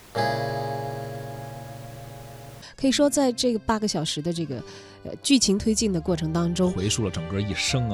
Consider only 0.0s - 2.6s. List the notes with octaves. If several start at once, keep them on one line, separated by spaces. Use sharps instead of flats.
A#2 C#3 E4 G#4